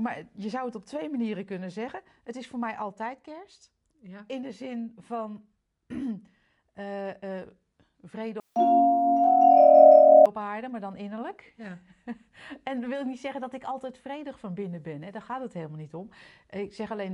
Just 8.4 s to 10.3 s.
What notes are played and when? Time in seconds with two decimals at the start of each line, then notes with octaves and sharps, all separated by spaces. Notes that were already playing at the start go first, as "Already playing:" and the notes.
8.56 A#3 C#4 F4 F5
9.17 F5
9.24 F#5
9.41 F5
9.51 D5
9.57 D#5
9.75 D#5
9.92 D#5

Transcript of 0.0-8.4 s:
mij, je zou het op twee manieren kunnen zeggen. Het is voor mij altijd kerst. Ja. In de zin van uh, vrede